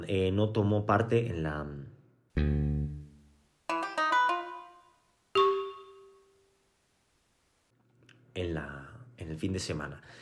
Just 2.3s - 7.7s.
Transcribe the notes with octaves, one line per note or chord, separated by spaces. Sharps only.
D2
E3
G4
D#4
B4
F4
G4 C#6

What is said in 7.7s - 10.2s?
en, la, en el fin de semana.